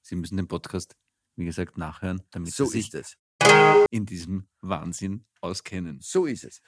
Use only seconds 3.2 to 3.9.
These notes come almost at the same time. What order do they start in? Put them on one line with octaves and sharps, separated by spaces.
E3 G#3 D#3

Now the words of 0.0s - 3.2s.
Sie müssen den Podcast, wie gesagt, nachhören, damit So Sie sich ist es.